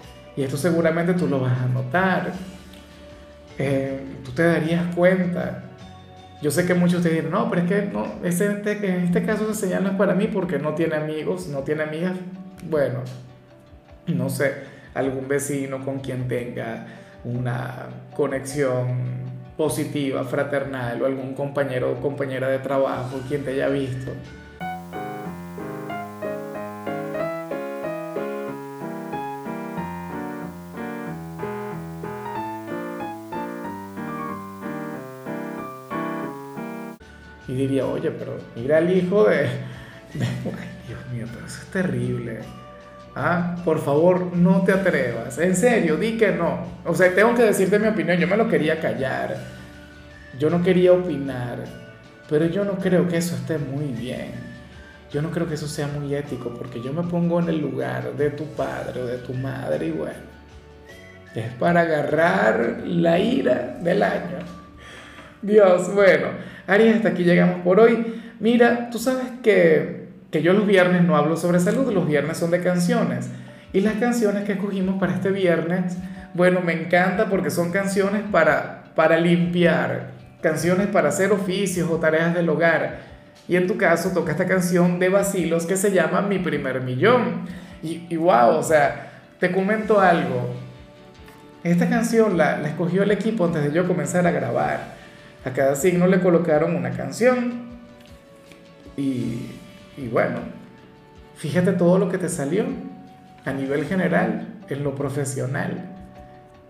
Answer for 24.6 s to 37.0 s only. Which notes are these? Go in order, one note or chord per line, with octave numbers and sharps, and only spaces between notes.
F2 F#5
C3 D#3 G#3 F#5
F2
C3 D#3 G#3
G#2 F5
D#3 G#3 C#4 D#5
G#2 D#5
D#3 G#3 C#4 F5
D#5
E3 E5
G#3 C#4 F4
E3 D#5
G#3 C#4 F4
C#3
E3 G3 A#3
C#3 G#5
E3 G3 A#3
F2 A#5
D3 F#3 A#3 D4
F2
D3 F#3 A#3 D4
E2
B2 G#3
E2
B2 G#3
A#5
A2 A5
F3 A#3 D4
A2 G#5
F3 A#3 D4 A5
G2 A#5
D#3 G3 A#3 D4
D6
C#6
G2 C6
D#3 G3 A#3 D4
C3
E3 G3 A#3 D4
C3 D6
E3 G3 A#3 D4 C#6
C#3
E3 G3 A#3